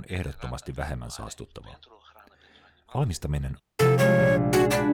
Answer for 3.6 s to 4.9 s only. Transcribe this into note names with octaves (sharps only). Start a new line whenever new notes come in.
C3 F3 E4 A4
G3 G#3 F4 C#5
A#1
D4 F#4 G#4
D4 F#4 B5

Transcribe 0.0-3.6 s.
ehdottomasti vähemmän saastuttavaa. Valmistaminen